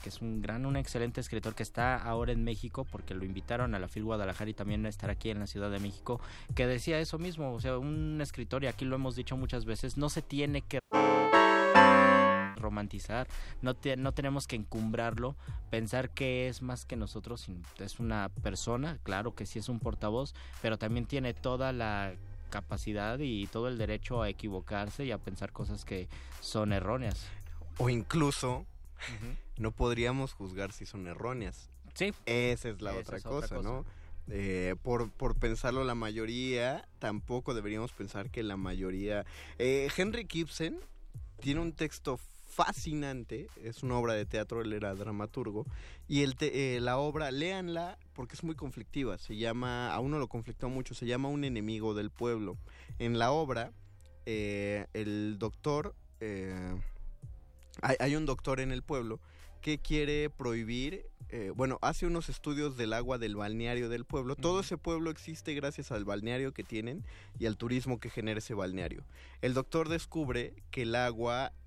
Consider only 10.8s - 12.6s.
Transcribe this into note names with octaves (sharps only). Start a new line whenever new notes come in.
G#2 C#3 C4 A4
G3 E4 C#5 A#5
G2 C4 C#5 A5 B5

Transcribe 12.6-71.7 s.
romantizar, no, te- no tenemos que encumbrarlo, pensar que es más que nosotros, es una persona, claro que sí es un portavoz, pero también tiene toda la capacidad y todo el derecho a equivocarse y a pensar cosas que son erróneas. O incluso no podríamos juzgar si son erróneas. Sí. Esa es la Esa otra, es otra cosa. ¿no? Eh, por, por pensarlo la mayoría, tampoco deberíamos pensar que la mayoría... Eh, Henry Gibson tiene un texto fascinante, es una obra de teatro, él era dramaturgo, y el te- eh, la obra, léanla porque es muy conflictiva, se llama, a uno lo conflictó mucho, se llama Un enemigo del pueblo. En la obra, el doctor, hay, hay un doctor en el pueblo que quiere prohibir, eh, bueno, hace unos estudios del agua del balneario del pueblo. Todo ese pueblo existe gracias al balneario que tienen y al turismo que genera ese balneario. El doctor descubre que el agua